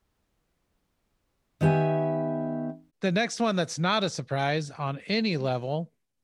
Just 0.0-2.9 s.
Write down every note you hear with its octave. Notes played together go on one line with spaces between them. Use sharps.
D#3 B3 G4 E5 G#5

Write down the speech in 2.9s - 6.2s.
The next one that's not a surprise on any level